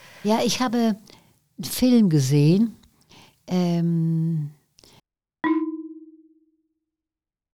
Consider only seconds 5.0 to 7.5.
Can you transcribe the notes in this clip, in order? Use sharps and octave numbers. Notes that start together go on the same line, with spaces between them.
D#4 E4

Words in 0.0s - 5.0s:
Ja, ich habe einen Film gesehen, ähm,